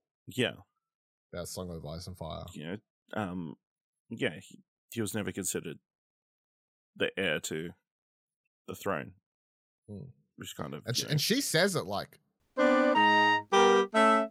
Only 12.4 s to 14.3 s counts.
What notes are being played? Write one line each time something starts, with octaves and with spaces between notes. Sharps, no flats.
B3 C4 D4 C5 D5
G#2 G#3 D#4 A#5
G3 B3 G4 A#4
A3 C#4 E5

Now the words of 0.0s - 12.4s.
yeah, That song of ice and fire. you know, um, yeah, he, he was never considered the heir to the throne, Hmm. which kind of And she, and she says it like